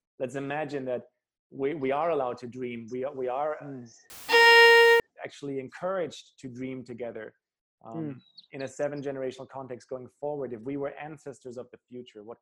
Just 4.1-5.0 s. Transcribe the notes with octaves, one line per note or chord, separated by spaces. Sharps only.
A#4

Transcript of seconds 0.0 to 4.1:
let's imagine that we, we are allowed to dream we, are- we are mm,